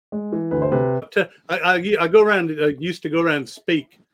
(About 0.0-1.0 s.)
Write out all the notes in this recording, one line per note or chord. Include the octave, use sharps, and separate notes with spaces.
G#3
E3
D2 B4
C5
C3 B4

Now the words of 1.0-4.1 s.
tell I, I, I, go around. I used to go around and speak